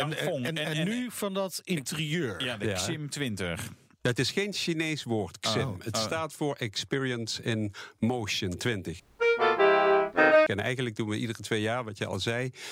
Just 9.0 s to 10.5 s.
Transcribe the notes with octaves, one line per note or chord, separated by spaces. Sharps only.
A#4
B2 A#3 F4 F#4 A4
F3 G#3 E4 G4
F2 B2 D#3 D#4
D#4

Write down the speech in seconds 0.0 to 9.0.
Jan En, Fong. en, en, nu van dat interieur. Ja, de Ja. XIM 20. Het is geen Chinees woord, XIM. Oh, het oh. staat voor Experience in Motion 20.